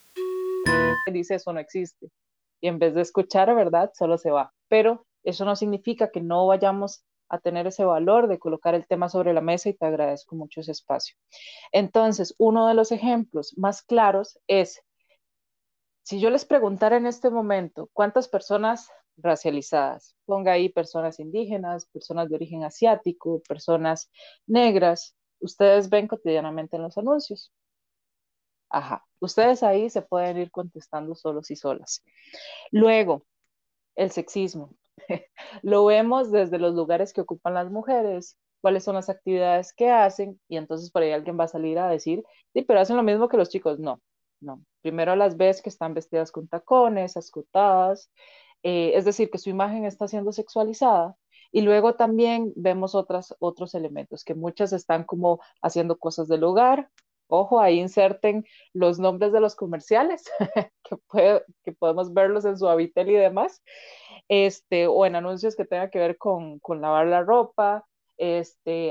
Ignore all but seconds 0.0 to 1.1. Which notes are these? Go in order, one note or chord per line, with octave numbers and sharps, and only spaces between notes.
F#4
D#2 A#2 E4 B4 C6 A6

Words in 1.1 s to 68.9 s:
y dice eso no existe. Y en vez de escuchar, ¿verdad? Solo se va. Pero eso no significa que no vayamos a tener ese valor de colocar el tema sobre la mesa y te agradezco mucho ese espacio. Entonces, uno de los ejemplos más claros es, si yo les preguntara en este momento cuántas personas racializadas. Ponga ahí personas indígenas, personas de origen asiático, personas negras. Ustedes ven cotidianamente en los anuncios. Ajá, ustedes ahí se pueden ir contestando solos y solas. Luego, el sexismo. Lo vemos desde los lugares que ocupan las mujeres, cuáles son las actividades que hacen, y entonces por ahí alguien va a salir a decir, sí, pero hacen lo mismo que los chicos. No, no. Primero las ves que están vestidas con tacones, escotadas, eh, es decir, que su imagen está siendo sexualizada. Y luego también vemos otras, otros elementos, que muchas están como haciendo cosas del hogar. Ojo, ahí inserten los nombres de los comerciales, que, podemos verlos en su habitel y demás, este, o en anuncios que tengan que ver con, con lavar la ropa, este,